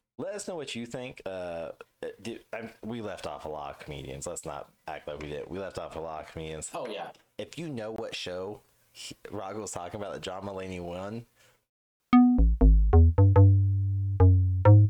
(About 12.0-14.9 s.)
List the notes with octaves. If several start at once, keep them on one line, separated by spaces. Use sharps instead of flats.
B3
A1
G#1
E2
G2
G2
F#2
G#2